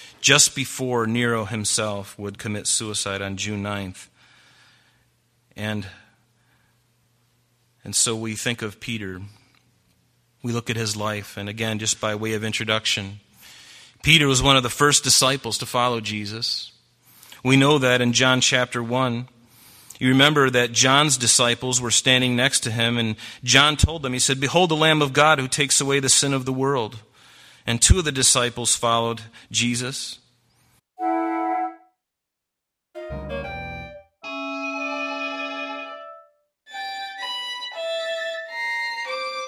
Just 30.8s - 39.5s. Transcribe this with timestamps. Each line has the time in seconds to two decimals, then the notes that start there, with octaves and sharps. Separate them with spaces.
30.99 E4 A4 F5 F#5
32.95 F4 D#5
33.10 C#2 D3 G3 A#4
33.29 A#3 C#5
33.44 B1 E2 D5 G5
34.24 C#4 G#4 E5
34.79 D5
36.68 G5 A6
37.19 B5
37.74 E5 A6
38.49 A#5 C7
39.07 C5 D6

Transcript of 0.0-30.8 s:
just before Nero himself would commit suicide on June 9th. And and so we think of Peter. We look at his life and again just by way of introduction, Peter was one of the first disciples to follow Jesus. We know that in John chapter 1 You remember that John's disciples were standing next to him, and John told them, He said, Behold the Lamb of God who takes away the sin of the world. And two of the disciples followed Jesus.